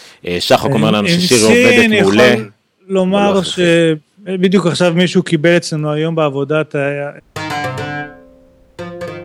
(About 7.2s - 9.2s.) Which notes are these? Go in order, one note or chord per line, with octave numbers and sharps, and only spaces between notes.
D#3
D3
C3
D3
F3
F3
D#3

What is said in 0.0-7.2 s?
שחוק אומר לנו ששירי עובדת מעולה. לומר לא שבדיוק עכשיו מישהו קיבל אצלנו היום בעבודת